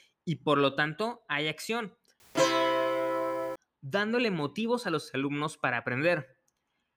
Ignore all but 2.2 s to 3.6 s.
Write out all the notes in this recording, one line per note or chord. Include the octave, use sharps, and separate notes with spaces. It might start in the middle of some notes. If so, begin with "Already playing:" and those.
C3 E4 C5